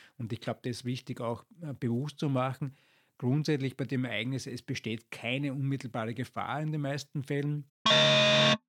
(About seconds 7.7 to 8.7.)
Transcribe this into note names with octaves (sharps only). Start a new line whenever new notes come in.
A3 D#5